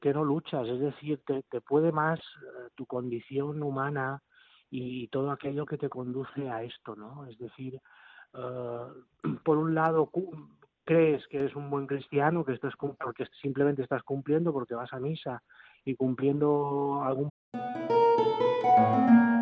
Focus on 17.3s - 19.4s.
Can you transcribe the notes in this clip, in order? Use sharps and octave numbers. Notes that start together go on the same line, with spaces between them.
B3
E4
A#4
A4
B4
F#5
A2
C4
A#3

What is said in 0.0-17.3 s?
que no luchas, es decir, te, puede más uh, tu condición humana y todo aquello que te conduce a esto, ¿no? Es decir, uh, por un lado crees que eres un buen cristiano, que estás porque simplemente estás cumpliendo porque vas a misa y cumpliendo algún